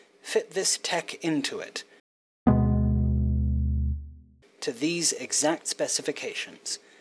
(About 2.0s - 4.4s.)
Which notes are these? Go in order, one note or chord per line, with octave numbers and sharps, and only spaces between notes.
D2 B2 G#3 B3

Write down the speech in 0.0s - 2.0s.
fit this tech into it,